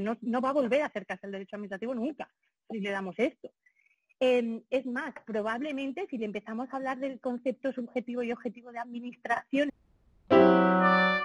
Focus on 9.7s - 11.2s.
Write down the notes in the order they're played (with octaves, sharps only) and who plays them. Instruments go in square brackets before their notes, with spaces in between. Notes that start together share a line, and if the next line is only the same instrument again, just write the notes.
[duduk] F#3 [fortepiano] C4 E4 G4
[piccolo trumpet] D5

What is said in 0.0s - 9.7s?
no, va a volver a acercarse al derecho administrativo nunca si le damos esto. Es más, probablemente si le empezamos a hablar del concepto subjetivo y objetivo de administración